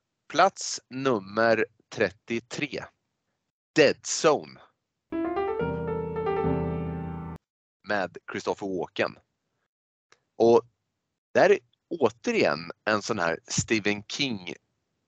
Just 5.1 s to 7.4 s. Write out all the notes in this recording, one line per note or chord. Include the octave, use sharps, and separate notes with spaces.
E4
F4
G4
A4
E2 C3 G3 A#4
A4
A4
G4
A4
E2 C3 G3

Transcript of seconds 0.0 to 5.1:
Plats nummer 33. Dead Zone